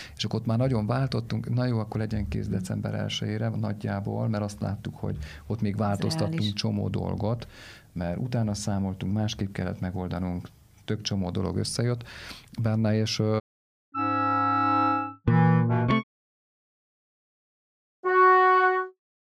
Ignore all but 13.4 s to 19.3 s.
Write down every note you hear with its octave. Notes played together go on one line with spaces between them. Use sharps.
G#2 C#4 E6
A#2 E3
G2 B2 E3
C3 F3 A3 C#6
F#4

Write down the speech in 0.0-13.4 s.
és akkor ott már nagyon váltottunk, na jó, akkor legyen kész december 1 nagyjából, mert azt láttuk, hogy ott még változtattunk csomó dolgot, mert utána számoltunk, másképp kellett megoldanunk, tök csomó dolog összejött benne, és